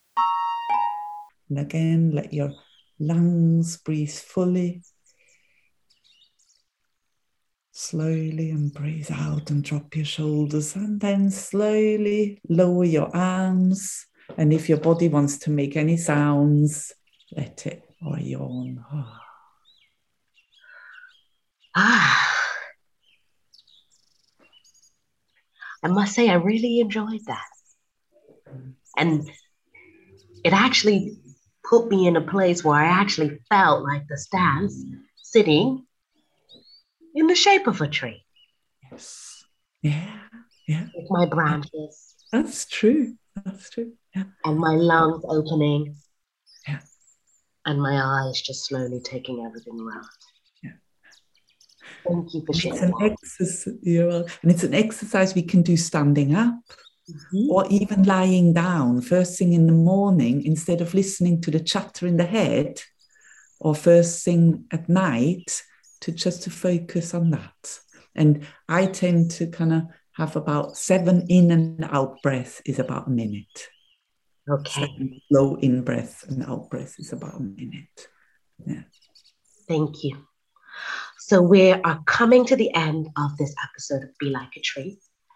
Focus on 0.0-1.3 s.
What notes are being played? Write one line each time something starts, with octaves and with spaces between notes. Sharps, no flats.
A#5 C#6 E6
G#5 B5